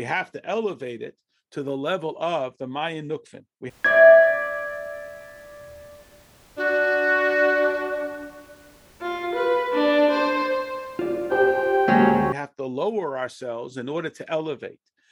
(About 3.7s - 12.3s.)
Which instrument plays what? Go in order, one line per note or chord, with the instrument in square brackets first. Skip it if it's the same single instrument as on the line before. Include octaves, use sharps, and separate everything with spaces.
[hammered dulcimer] D5 E5 [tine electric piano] G#6
[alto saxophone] D4 [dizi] F#4
[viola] F4
B4
D4
C5
[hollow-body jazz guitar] F4 D5
[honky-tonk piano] G4 C5 [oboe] G5
[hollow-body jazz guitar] D2 G#3 A#3 [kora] F#3 C#4